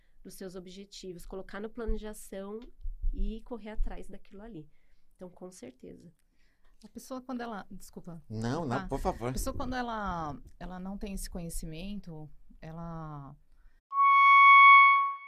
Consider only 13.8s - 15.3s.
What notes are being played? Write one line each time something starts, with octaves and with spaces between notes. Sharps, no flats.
C#6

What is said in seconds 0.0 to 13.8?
dos seus objetivos, colocar no plano de ação e correr atrás daquilo ali. Então, com certeza. A pessoa quando ela, desculpa. Não, não, Ah, por favor. A pessoa quando ela ela não tem esse conhecimento, ela